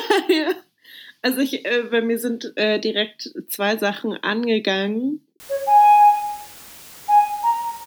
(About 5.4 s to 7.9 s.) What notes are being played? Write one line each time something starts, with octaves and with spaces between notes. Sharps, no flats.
C#5
G#5
G#5
A#5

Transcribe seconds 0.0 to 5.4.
ja. Also ich, äh, bei mir sind äh, direkt zwei Sachen angegangen.